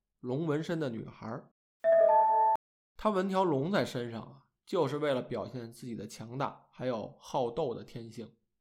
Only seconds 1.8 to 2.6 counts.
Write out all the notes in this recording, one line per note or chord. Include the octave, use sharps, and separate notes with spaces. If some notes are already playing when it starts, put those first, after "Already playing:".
E5
D#5
A4
A5